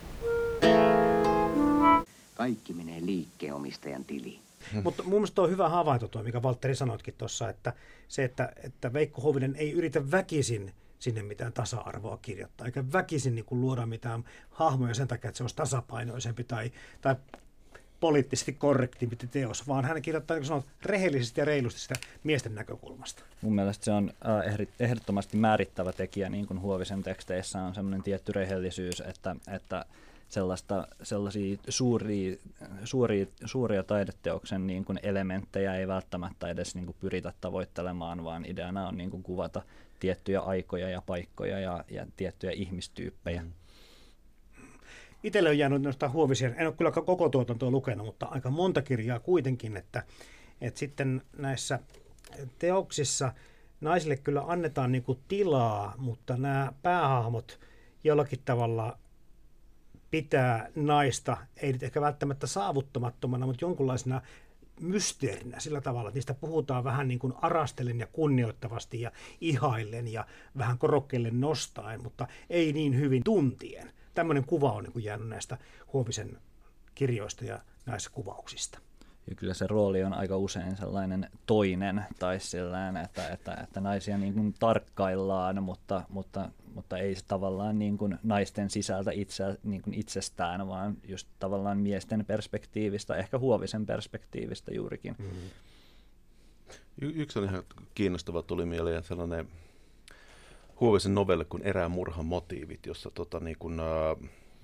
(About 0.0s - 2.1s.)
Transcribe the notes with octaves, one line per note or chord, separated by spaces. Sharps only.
A#4
E3 A3 G#4 A#4 F5
C5 G#5
D4
E4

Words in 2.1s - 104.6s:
Kaikki menee liikkeen omistajan tiliin. Hmm. Mutta mun mielestä on hyvä havainto tuo, mikä Valtteri sanoitkin tuossa, että se, että, että Veikko Hovinen ei yritä väkisin sinne mitään tasa-arvoa kirjoittaa, eikä väkisin niin kuin luoda mitään hahmoja sen takia, että se olisi tasapainoisempi tai, tai poliittisesti korrektimpi teos, vaan hän kirjoittaa niin sanot, rehellisesti ja reilusti sitä miesten näkökulmasta. Mun mielestä se on äh, ehdottomasti määrittävä tekijä, niin kuin Huovisen teksteissä on semmoinen tietty rehellisyys, että, että sellaista, sellaisia suuria, suuria, suuria taideteoksen niin kuin elementtejä ei välttämättä edes niin kuin pyritä tavoittelemaan, vaan ideana on niin kuin kuvata tiettyjä aikoja ja paikkoja ja, ja tiettyjä ihmistyyppejä. Mm. Itselle on jäänyt noista huovisia, en ole kyllä koko tuotantoa lukenut, mutta aika monta kirjaa kuitenkin, että, että sitten näissä teoksissa naisille kyllä annetaan niin kuin tilaa, mutta nämä päähahmot jollakin tavalla pitää naista, ei nyt ehkä välttämättä saavuttamattomana, mutta jonkunlaisena mysteerinä sillä tavalla, että niistä puhutaan vähän niin kuin arastellen ja kunnioittavasti ja ihaillen ja vähän korokkeelle nostaen, mutta ei niin hyvin tuntien. Tämmöinen kuva on niin kuin jäänyt näistä Huovisen kirjoista ja näissä kuvauksista. Ja kyllä se rooli on aika usein sellainen toinen tai sellainen, että, että, että naisia niin kuin tarkkaillaan, mutta, mutta, mutta ei se tavallaan niin kuin naisten sisältä itse, niin kuin itsestään, vaan just tavallaan miesten perspektiivistä, ehkä huovisen perspektiivistä juurikin. Mm-hmm. Y- yksi on ihan kiinnostava, tuli mieleen sellainen Huovisen novelli kuin Erään murhan motiivit, jossa tota, niin kun, äh,